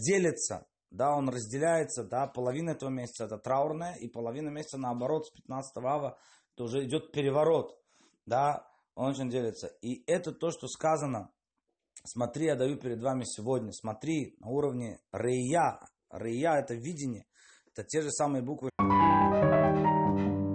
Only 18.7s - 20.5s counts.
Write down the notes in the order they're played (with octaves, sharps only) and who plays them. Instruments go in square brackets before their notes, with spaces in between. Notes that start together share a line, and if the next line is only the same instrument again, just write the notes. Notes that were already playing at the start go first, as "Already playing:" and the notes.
[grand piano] G2 C#6
B5
E3 G#5
G5
G3 G5
D#5
D#3 C#5
E5
G3 G5
G3 A#5
G2
G2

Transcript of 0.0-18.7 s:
делится, да, он разделяется, да, половина этого месяца это траурная, и половина месяца наоборот, с 15 ава, это уже идет переворот, да, он очень делится. И это то, что сказано, смотри, я даю перед вами сегодня, смотри на уровне Рея, Рея это видение, это те же самые буквы,